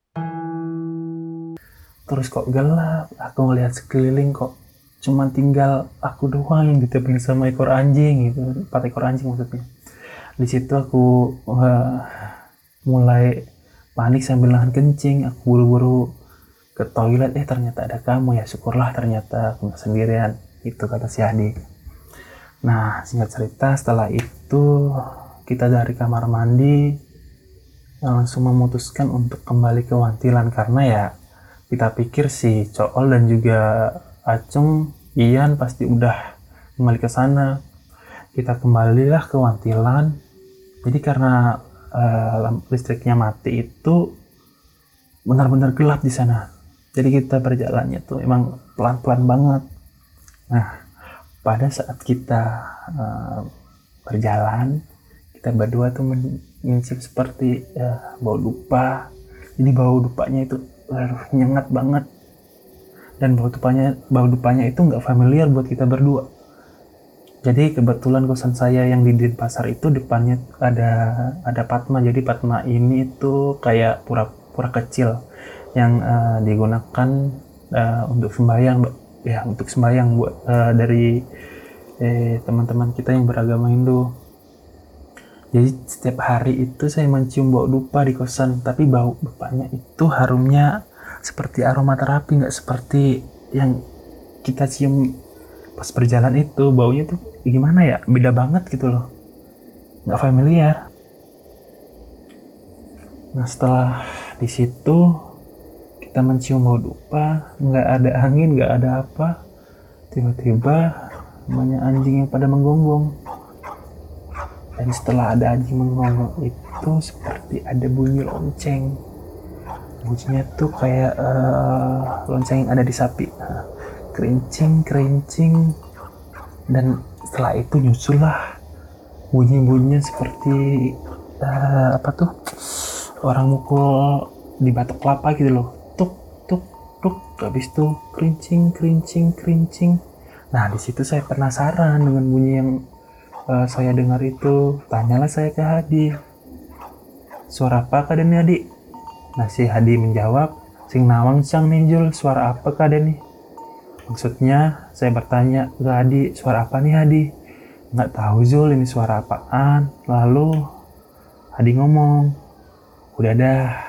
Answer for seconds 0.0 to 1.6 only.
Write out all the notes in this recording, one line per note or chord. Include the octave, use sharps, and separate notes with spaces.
E3